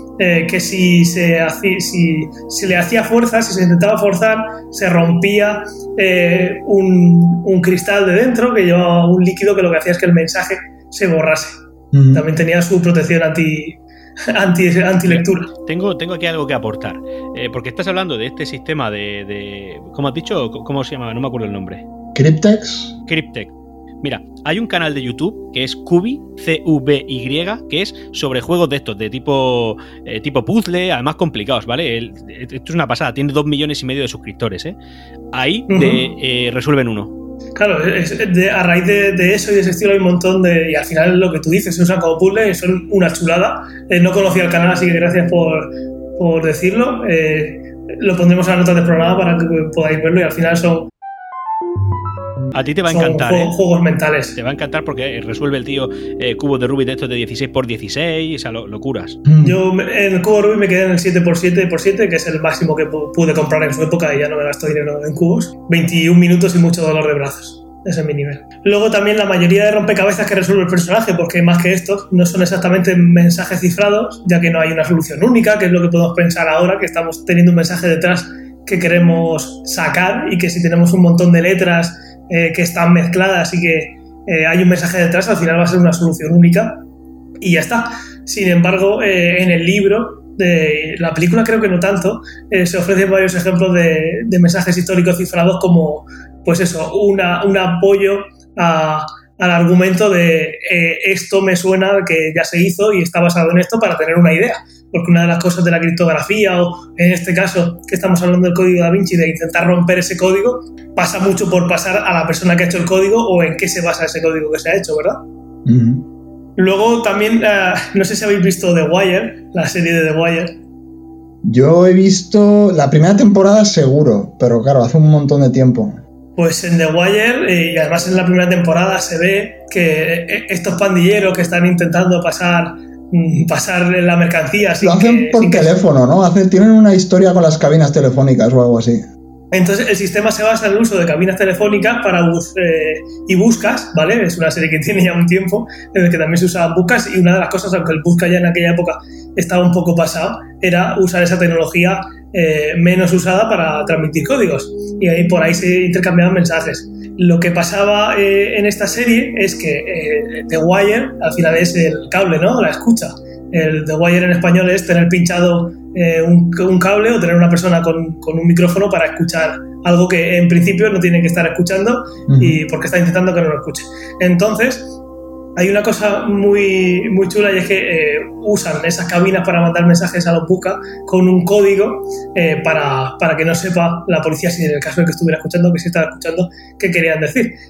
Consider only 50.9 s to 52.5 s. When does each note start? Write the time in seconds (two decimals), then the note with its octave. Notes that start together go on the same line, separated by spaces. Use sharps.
51.02 G5
51.18 F#5
51.32 C6
51.46 A5
51.61 F4
51.76 G2
51.92 B5
52.05 E6
52.17 C#5
52.37 C3